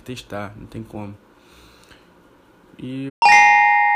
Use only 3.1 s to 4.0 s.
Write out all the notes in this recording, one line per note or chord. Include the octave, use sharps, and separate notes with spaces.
G#5 A#5 A#6 C7